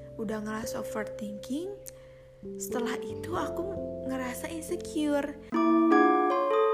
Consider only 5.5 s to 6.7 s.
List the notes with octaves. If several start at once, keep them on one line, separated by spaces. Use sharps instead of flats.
A#3 E4 D6
D4 F4 G#4 F#5 D6 G#6
C#5 C6
A4 D#6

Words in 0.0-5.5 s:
udah ngerasa overthinking. Setelah itu aku ngerasa insecure.